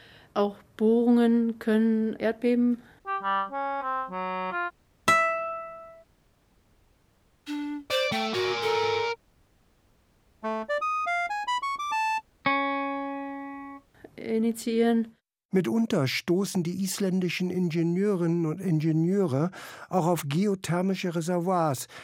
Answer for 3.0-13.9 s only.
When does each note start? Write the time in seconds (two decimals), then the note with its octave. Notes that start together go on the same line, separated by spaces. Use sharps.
3.07 G4
3.23 G3
3.52 C#4
3.82 C4
4.10 F#3
4.52 F4
5.08 E5
7.47 D4
7.91 C5 D5
8.12 A3 G5
8.34 F#4 A#4 G#5
8.62 A4
10.43 A3
10.69 D5
10.81 D#6
11.07 F5
11.30 G#5
11.48 B5
11.63 C#6
11.79 D6
11.92 A5
12.46 C#4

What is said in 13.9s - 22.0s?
initiieren. Mitunter stoßen die isländischen Ingenieurinnen und Ingenieure auch auf geothermische Reservoirs.